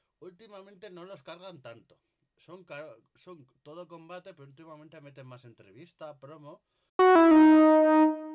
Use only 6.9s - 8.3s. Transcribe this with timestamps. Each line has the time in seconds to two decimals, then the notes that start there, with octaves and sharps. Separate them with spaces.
6.99 F#4
7.15 E4
7.31 D#4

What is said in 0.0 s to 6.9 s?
Últimamente no los cargan tanto. Son, car- son todo combate, pero últimamente meten más entrevista, promo.